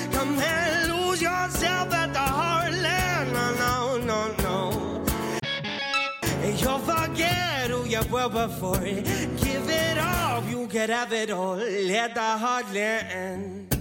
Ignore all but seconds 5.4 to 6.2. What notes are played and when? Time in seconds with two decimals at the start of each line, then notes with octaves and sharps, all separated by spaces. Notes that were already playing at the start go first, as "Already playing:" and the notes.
5.43 D2 C#5
5.64 G#3 D4
5.79 C#5 G#5
5.94 E6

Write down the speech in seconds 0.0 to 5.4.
Come and lose yourself at the heartland. No, no, no, no.